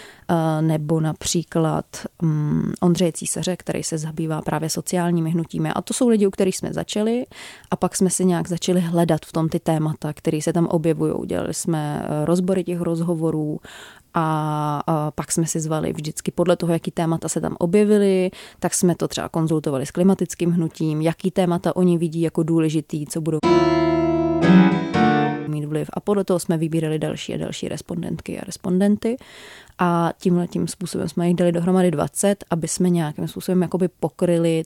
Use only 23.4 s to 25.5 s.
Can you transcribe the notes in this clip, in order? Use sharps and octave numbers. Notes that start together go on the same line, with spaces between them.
D#2 E4 F4
E3 F#3 G3 C#4 F#4 G#4
E4
D3 A3 A#3 D4 F4 A#4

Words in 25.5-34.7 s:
mít vliv. A podle toho jsme vybírali další a další respondentky a respondenty a tímhle tím způsobem jsme jich dali dohromady 20, aby jsme nějakým způsobem jakoby pokryli